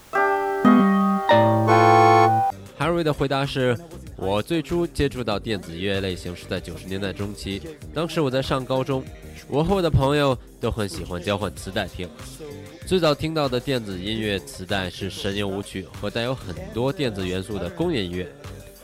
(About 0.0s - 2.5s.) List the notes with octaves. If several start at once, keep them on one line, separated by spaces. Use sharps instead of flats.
D4 G4 E5
G#3 B3 D#5 F5 C#6
G3
A2 D5 A#5
F4 A4 B4 G5 C#6